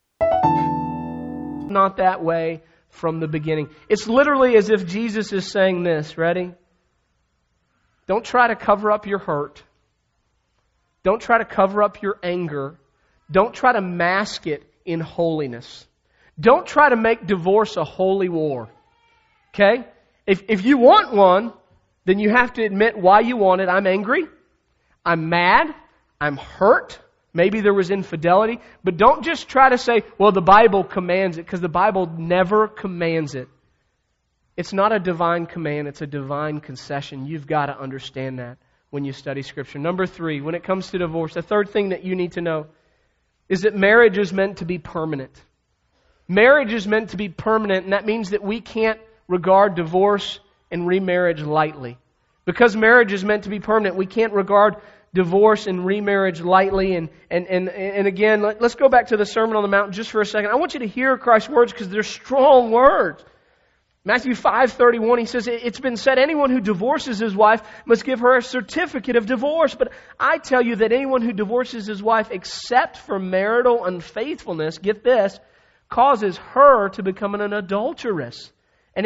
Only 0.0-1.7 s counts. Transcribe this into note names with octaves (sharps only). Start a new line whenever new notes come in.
E5
F#5
E2 D3 B3 A5